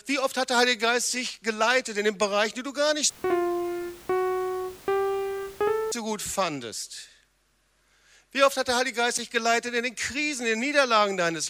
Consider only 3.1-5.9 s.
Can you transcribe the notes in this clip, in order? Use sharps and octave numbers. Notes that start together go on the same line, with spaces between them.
F#4
F4
F#4
G4
G#4
A4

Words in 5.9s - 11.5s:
so gut fandest. Wie oft hat der Heilige Geist dich geleitet in den Krisen, in den Niederlagen deines